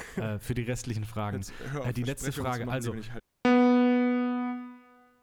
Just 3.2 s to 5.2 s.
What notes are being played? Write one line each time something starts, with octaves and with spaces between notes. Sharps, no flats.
B3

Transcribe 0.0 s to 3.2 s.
äh, für die restlichen Fragen. Auf, äh, die letzte Frage, also